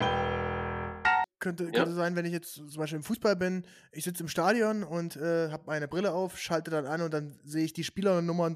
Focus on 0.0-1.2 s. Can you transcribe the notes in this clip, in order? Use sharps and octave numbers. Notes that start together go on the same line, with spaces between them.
E1 B4 G5 G7
F#5 A5 A#5 F6 A#6 E7